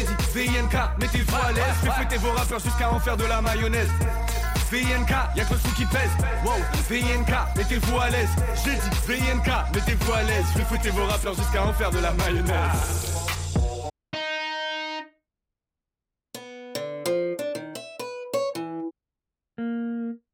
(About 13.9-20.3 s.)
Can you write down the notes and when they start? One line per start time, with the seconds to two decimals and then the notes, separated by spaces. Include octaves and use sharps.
14.14 D#4
16.34 B3
16.75 D3
17.06 F3
17.39 D4
17.55 D#3
17.75 E5
17.99 B4
18.33 C#5
18.55 E3
19.58 A#3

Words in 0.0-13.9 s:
dit VINK, mettez-vous à l'aise. Je vais fouetter vos rappeurs jusqu'à en faire de la mayonnaise. VNK, y'a que le son qui pèse. Wow, VNK, mettez-vous à l'aise. J'ai dit VNK, mettez-vous à l'aise. Je vais fouetter vos rappeurs jusqu'à en faire de la mayonnaise.